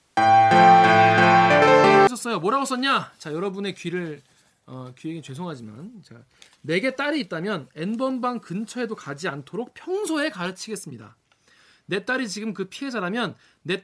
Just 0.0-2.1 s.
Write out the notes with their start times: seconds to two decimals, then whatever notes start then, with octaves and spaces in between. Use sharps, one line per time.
0.17 A2 G5
0.51 F3 A3 G5
0.84 A2 G5
1.17 F3 A3 G5
1.50 D3 D5
1.62 A4
1.67 C5
1.84 A3 G4